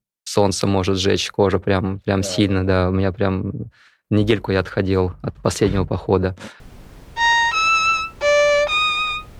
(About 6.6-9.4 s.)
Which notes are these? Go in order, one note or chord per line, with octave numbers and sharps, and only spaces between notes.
A#5
E6
D5
D#6